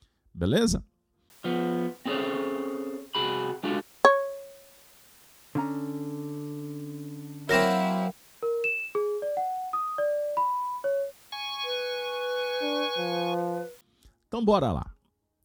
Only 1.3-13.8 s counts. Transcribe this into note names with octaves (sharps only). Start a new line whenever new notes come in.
F3 B3
C4 C#4 G#4 A4 C5 C#5
C3 F#4 G#4 B5
G#3 D4 F4 F#4 A4
C#5
D3 C#4 A#5
F#3 A#3 C4 E4 A#4 A#6 E7
A#4
E7
G#4
D5
F#5
D#6
D5
B5
C#5
G#5 C#6
B4
D4
F3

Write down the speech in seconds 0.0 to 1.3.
Beleza?